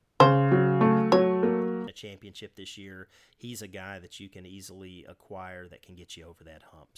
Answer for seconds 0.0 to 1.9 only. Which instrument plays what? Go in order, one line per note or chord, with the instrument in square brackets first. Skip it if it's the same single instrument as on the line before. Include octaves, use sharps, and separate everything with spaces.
[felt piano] C#3 [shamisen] C5
[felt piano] F#3
A3
[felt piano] F#3 [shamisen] C#5
[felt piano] A#3